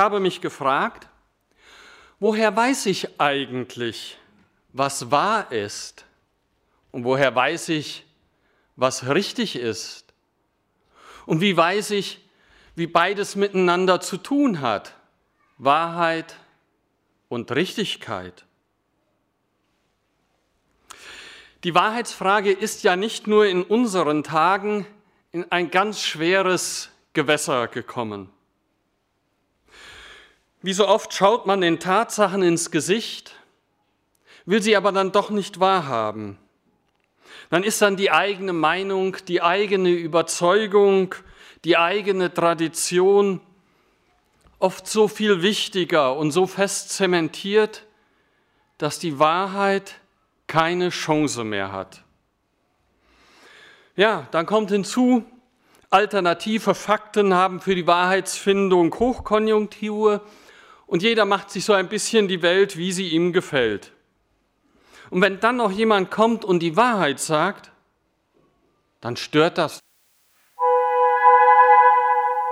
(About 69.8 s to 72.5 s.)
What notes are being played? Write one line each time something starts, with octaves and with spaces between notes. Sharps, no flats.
B4 G#5 B5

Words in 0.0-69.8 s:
habe mich gefragt, woher weiß ich eigentlich, was wahr ist? Und woher weiß ich, was richtig ist? Und wie weiß ich, wie beides miteinander zu tun hat? Wahrheit und Richtigkeit. Die Wahrheitsfrage ist ja nicht nur in unseren Tagen in ein ganz schweres Gewässer gekommen. Wie so oft schaut man den Tatsachen ins Gesicht, will sie aber dann doch nicht wahrhaben. Dann ist dann die eigene Meinung, die eigene Überzeugung, die eigene Tradition oft so viel wichtiger und so fest zementiert, dass die Wahrheit keine Chance mehr hat. Ja, dann kommt hinzu, alternative Fakten haben für die Wahrheitsfindung Hochkonjunktur und jeder macht sich so ein bisschen die Welt, wie sie ihm gefällt. Und wenn dann noch jemand kommt und die Wahrheit sagt, dann stört das